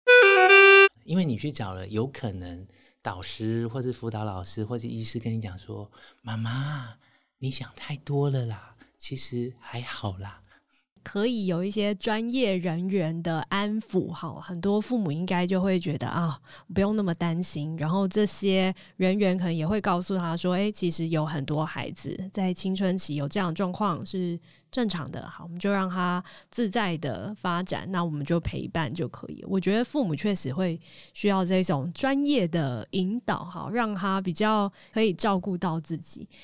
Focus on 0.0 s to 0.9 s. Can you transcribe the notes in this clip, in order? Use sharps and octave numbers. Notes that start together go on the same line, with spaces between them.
B4
G4
F#4
G4